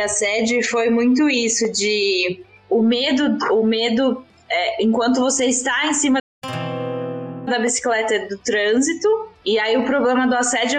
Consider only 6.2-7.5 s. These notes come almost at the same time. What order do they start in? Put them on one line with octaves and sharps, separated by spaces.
C4 B2 E3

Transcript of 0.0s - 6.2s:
assédio e foi muito isso, de o medo, o medo é, enquanto você está em cima